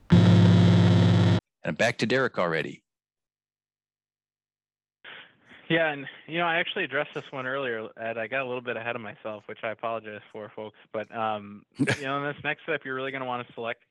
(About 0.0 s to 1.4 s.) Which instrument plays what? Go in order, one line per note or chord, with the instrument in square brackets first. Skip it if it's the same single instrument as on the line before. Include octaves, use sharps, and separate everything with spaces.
[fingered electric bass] G#2 B2 F3